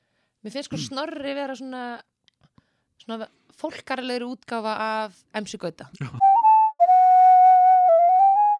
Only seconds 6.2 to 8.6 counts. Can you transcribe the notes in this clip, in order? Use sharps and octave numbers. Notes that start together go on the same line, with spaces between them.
G5
A#5
A5
F5
F#5
E5
F5
F#5
G5
G#5